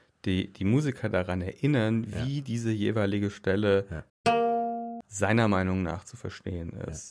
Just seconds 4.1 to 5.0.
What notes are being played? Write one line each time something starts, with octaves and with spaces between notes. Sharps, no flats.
A#3